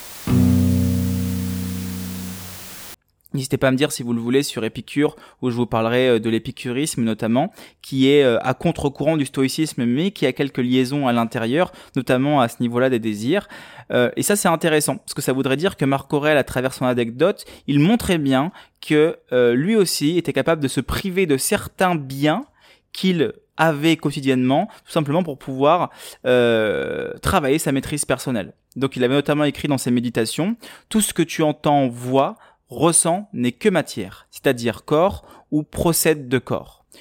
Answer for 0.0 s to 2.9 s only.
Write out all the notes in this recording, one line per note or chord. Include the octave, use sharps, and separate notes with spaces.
F#2 B2